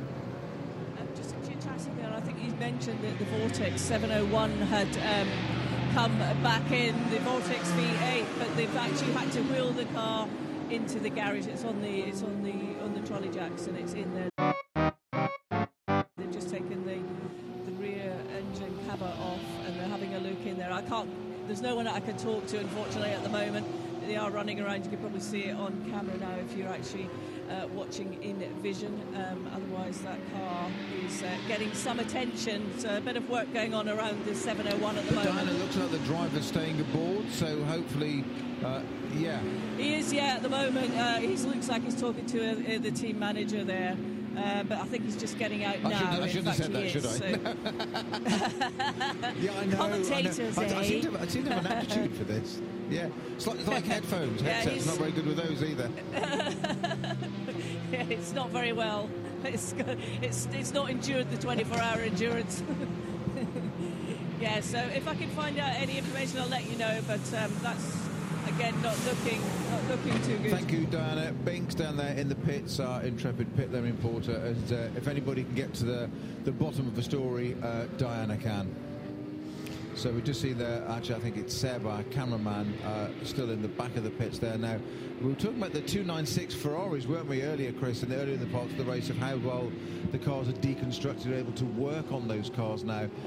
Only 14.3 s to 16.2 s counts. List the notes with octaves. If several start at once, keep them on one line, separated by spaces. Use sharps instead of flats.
D3 F#3 B3 D4 C#5
D#2 D#3 G3 B3 D#4
C3 D#3 G3 C#5
G#2 F3 A3 C#4
G2 D3 G3 B3 D4